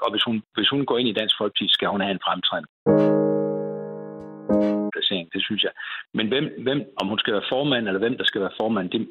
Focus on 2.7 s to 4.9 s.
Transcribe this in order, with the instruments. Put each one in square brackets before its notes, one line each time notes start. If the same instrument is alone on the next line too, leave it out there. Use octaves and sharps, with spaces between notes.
[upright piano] D#3 G#3 D#4 A#4 C#5
G#3 D#4 G#4 C5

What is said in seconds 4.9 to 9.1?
placering. Det synes jeg. Men hvem, hvem, om hun skal være formand, eller hvem der skal være formand, det,